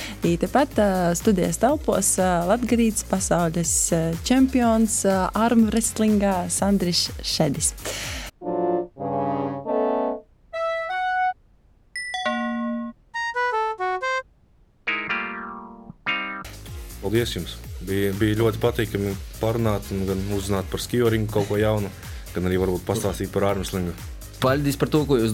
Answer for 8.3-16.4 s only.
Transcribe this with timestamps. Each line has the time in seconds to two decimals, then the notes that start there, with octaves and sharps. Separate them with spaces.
8.42 A2 F3 F#3 D4 F4
8.98 G2 C#3
9.65 A3 B3 C#4 A4 D#5
10.54 E5
10.90 F#5
11.96 B6
12.14 F#5
12.26 A#3
13.15 A#5
13.35 B4
13.53 A4
13.80 F#4
14.02 C5
14.87 G#3 D#4 E4 A#4
15.09 G3 A3 A#3 F4 G4
16.06 G3 C4 D#4 F5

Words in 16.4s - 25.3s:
Paldies jums! Bija, bija ļoti patīkami parunāt un gan uzzināt par skijeringu kaut ko jaunu, gan arī varbūt pastāstīt par armwrestlingu. Paldies par to, ko jūs